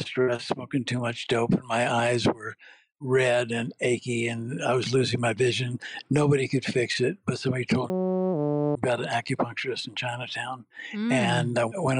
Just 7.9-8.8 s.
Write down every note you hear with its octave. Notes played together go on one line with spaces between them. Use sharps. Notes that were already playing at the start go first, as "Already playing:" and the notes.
Already playing: F#3
D3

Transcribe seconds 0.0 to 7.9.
stress, smoking too much dope, and my eyes were red and achy and I was losing my vision. Nobody could fix it, but somebody told